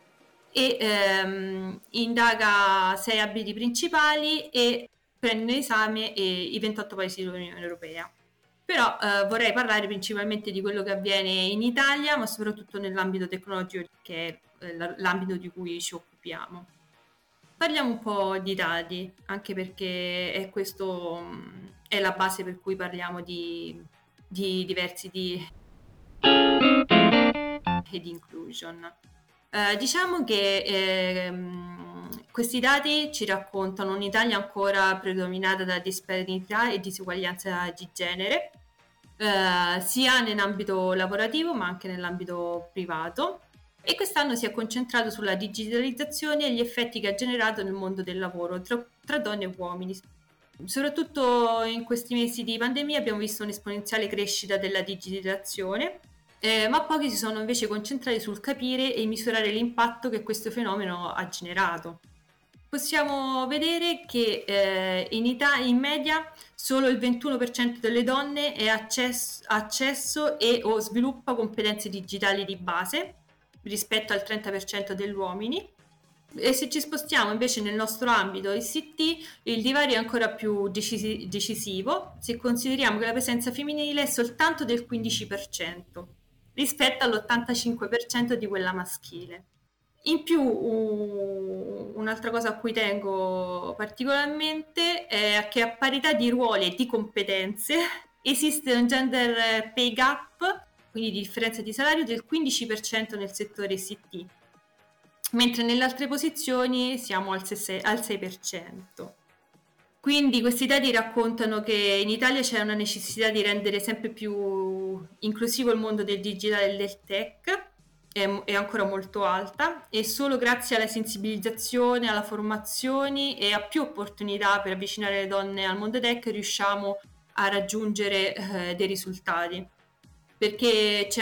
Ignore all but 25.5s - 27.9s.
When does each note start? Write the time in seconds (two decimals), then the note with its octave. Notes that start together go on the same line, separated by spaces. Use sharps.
26.24 C#4 F4 G#4 A4
26.61 C4 C#4 D#4
26.91 F3 G#3 A3 C4 E4 F4
27.12 A#3 C4 D4
27.35 D4
27.67 F2 A5